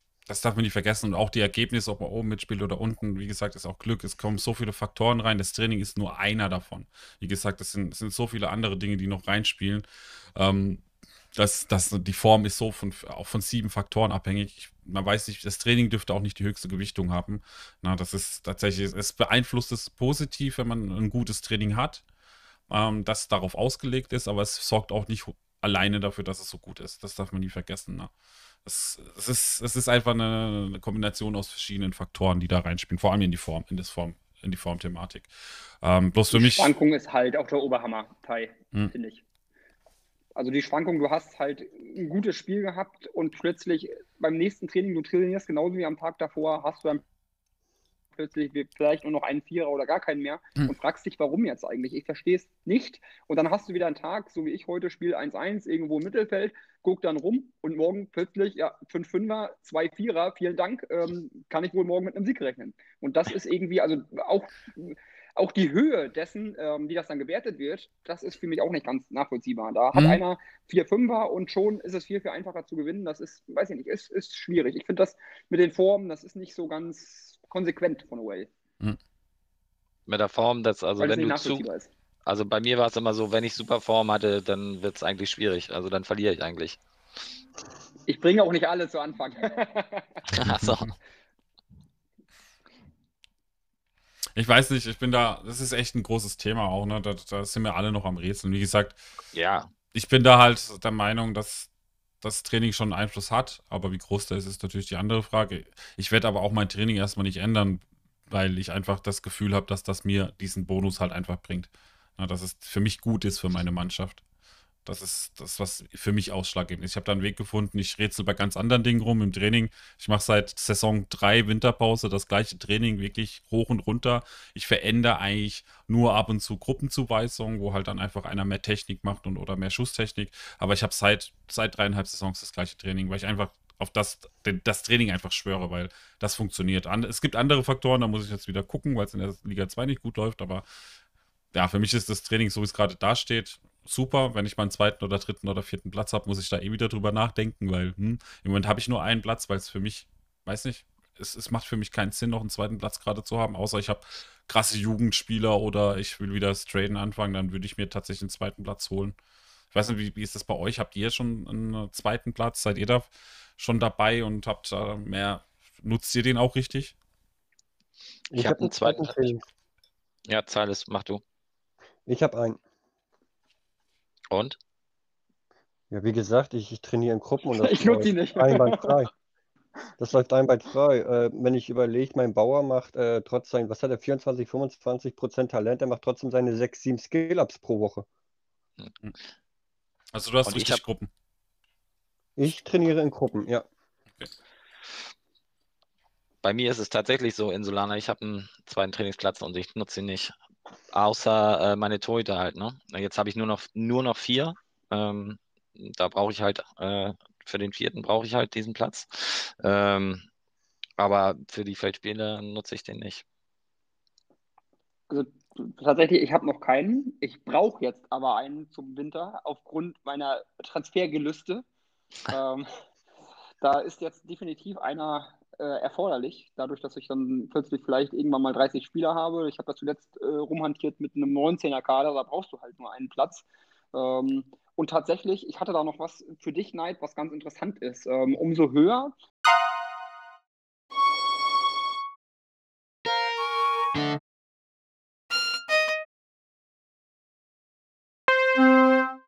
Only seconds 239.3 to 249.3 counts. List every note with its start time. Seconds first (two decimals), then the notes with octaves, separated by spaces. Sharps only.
239.45 F5 F#5 A#5 C6 D#6 F#6
240.95 C#6
243.06 A#4 C5 F5
243.37 G#5 C#6
243.95 D3 F3 A3 D4 D#5
245.30 F6
245.69 D#5
248.28 C5
248.58 C4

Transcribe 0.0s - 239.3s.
das darf man nicht vergessen. Und auch die Ergebnisse, ob man oben mitspielt oder unten, wie gesagt, ist auch Glück. Es kommen so viele Faktoren rein. Das Training ist nur einer davon. Wie gesagt, es sind, sind so viele andere Dinge, die noch reinspielen. Ähm, das, das, die Form ist so von, auch von sieben Faktoren abhängig. Man weiß nicht, das Training dürfte auch nicht die höchste Gewichtung haben. Na, das ist tatsächlich, es beeinflusst es positiv, wenn man ein gutes Training hat, ähm, das darauf ausgelegt ist, aber es sorgt auch nicht alleine dafür, dass es so gut ist. Das darf man nie vergessen. Ne? Es, es, ist, es ist einfach eine, eine, Kombination aus verschiedenen Faktoren, die da reinspielen, vor allem in die Form, in das Form, in die Formthematik. Ähm, bloß für die mich. Schwankung ist halt auch der Oberhammer, Tai, hm. finde ich. Also die Schwankung, du hast halt ein gutes Spiel gehabt und plötzlich beim nächsten Training, du trainierst genauso wie am Tag davor, hast du dann plötzlich vielleicht nur noch einen Vierer oder gar keinen mehr mhm. und fragst dich, warum jetzt eigentlich? Ich verstehe es nicht. Und dann hast du wieder einen Tag, so wie ich heute, Spiel 1-1, irgendwo im Mittelfeld, guck dann rum und morgen plötzlich, ja, 5 Fünfer, 2 Vierer, vielen Dank, ähm, kann ich wohl morgen mit einem Sieg rechnen. Und das ist irgendwie, also auch auch die Höhe dessen, ähm, wie das dann gewertet wird, das ist für mich auch nicht ganz nachvollziehbar. Da hat mhm. einer 4-5er und schon ist es viel, viel einfacher zu gewinnen. Das ist, weiß ich nicht, ist, ist schwierig. Ich finde das mit den Formen, das ist nicht so ganz konsequent von Away. Mhm. Mit der Form, das, also Weil wenn du zu, ist. also bei mir war es immer so, wenn ich super Form hatte, dann wird es eigentlich schwierig. Also dann verliere ich eigentlich. Ich bringe auch nicht alle zu Anfang. Achso. Ich weiß nicht, ich bin da, das ist echt ein großes Thema auch, ne? Da, da sind wir alle noch am Rätseln. Wie gesagt, ja. Ich bin da halt der Meinung, dass das Training schon einen Einfluss hat, aber wie groß der ist, ist natürlich die andere Frage. Ich werde aber auch mein Training erstmal nicht ändern, weil ich einfach das Gefühl habe, dass das mir diesen Bonus halt einfach bringt. Na, dass es für mich gut ist für meine Mannschaft. Das ist das, was für mich ausschlaggebend ist. Ich habe da einen Weg gefunden. Ich rätsel bei ganz anderen Dingen rum im Training. Ich mache seit Saison 3 Winterpause das gleiche Training wirklich hoch und runter. Ich verändere eigentlich nur ab und zu Gruppenzuweisungen, wo halt dann einfach einer mehr Technik macht und oder mehr Schusstechnik. Aber ich habe seit, seit dreieinhalb Saisons das gleiche Training, weil ich einfach auf das, das Training einfach schwöre, weil das funktioniert. Es gibt andere Faktoren, da muss ich jetzt wieder gucken, weil es in der Liga 2 nicht gut läuft, aber ja, für mich ist das Training, so wie es gerade dasteht, super. Wenn ich meinen zweiten oder dritten oder vierten Platz habe, muss ich da eh wieder drüber nachdenken, weil hm, im Moment habe ich nur einen Platz, weil es für mich, weiß nicht, es, es macht für mich keinen Sinn, noch einen zweiten Platz gerade zu haben, außer ich habe krasse Jugendspieler oder ich will wieder das Traden anfangen, dann würde ich mir tatsächlich einen zweiten Platz holen. Ich weiß nicht, wie, wie ist das bei euch? Habt ihr schon einen zweiten Platz? Seid ihr da schon dabei und habt da mehr, nutzt ihr den auch richtig? Ich, ich habe einen zweiten Platz. Ja, Zahles, mach du. Ich habe einen. Und? Ja, wie gesagt, ich, ich trainiere in Gruppen und das ich nutze ihn nicht. einwandfrei. Das läuft einwandfrei. Äh, wenn ich überlege, mein Bauer macht äh, trotzdem, was hat er, 24, 25 Prozent Talent, er macht trotzdem seine 6, 7 Skill-Ups pro Woche. Hm. Also du hast und richtig hab... Gruppen. Ich trainiere in Gruppen, ja. Okay. Bei mir ist es tatsächlich so, in Solana, ich habe einen zweiten Trainingsplatz und ich nutze ihn nicht. Außer äh, meine Torhüter halt, ne? Jetzt habe ich nur noch, nur noch vier. Ähm, da brauche ich halt, äh, für den vierten brauche ich halt diesen Platz. Ähm, aber für die Feldspiele nutze ich den nicht. Also tatsächlich, ich habe noch keinen. Ich brauche jetzt aber einen zum Winter aufgrund meiner Transfergelüste. ähm, da ist jetzt definitiv einer äh, erforderlich, dadurch, dass ich dann plötzlich vielleicht irgendwann mal 30 Spieler habe. Ich habe da zuletzt äh, rumhantiert mit einem 19er Kader, da brauchst du halt nur einen Platz. Ähm, und tatsächlich, ich hatte da noch was für dich, Neid, was ganz interessant ist. Ähm, umso höher